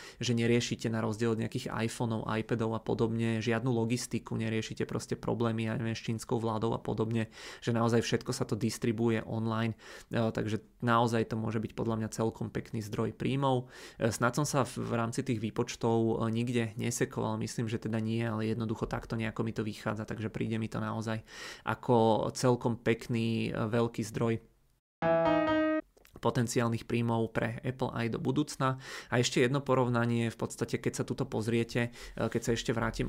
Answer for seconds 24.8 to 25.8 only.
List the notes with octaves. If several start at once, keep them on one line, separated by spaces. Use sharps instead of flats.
E3
D#4
D#4